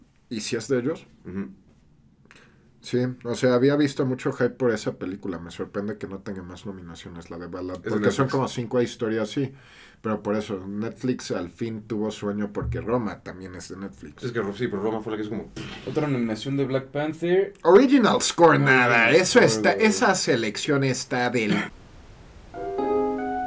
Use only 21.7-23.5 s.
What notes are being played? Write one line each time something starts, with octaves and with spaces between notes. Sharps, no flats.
G4 B4 F5
C4 D#4 G#4
F#5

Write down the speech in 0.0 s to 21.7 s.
¿Y si es de ellos? Ujú. Sí, o sea, había visto mucho hype por esa película. Me sorprende que no tenga más nominaciones, la de Ballad. Porque son como cinco historias, sí. Pero por eso, Netflix al fin tuvo sueño porque Roma también es de Netflix. Es que sí, pero Roma fue la que es como. Otra nominación de Black Panther. Original score, No, nada. no, Eso no, está, no. esa selección está del